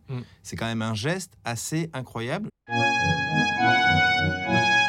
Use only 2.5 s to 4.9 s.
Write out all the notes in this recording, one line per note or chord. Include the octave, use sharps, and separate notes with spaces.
A#2 A#3 C#4 G#5
F#2 C#3 E3
D#3 G#3 B3 G#5
A#2 A#3 C#4 E4 F#5
F#2 D#3 F#3 B3
F#2 D#3 F#3
A#2 F#3 A#3 E4 G#5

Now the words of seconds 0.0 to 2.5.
Mm. C'est quand même un geste assez incroyable.